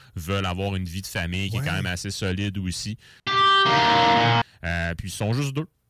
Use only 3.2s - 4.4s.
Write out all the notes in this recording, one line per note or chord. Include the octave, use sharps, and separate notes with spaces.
G4
D3 A#3
A#2